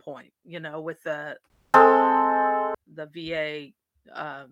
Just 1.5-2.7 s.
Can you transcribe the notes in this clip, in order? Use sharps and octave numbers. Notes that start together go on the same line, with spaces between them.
G#3 C4 A4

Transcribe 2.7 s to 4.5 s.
the VA uh,